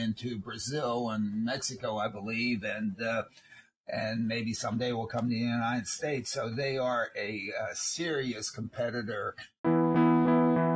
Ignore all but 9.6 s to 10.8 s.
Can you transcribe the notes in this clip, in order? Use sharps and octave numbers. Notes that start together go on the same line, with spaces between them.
E3 B3 E4
E3 B3 E4
E3 B3 E4
E3 B3 E4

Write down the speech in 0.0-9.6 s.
into Brazil and Mexico, I believe. And, uh, and maybe someday will come to the United States. So they are a, a serious competitor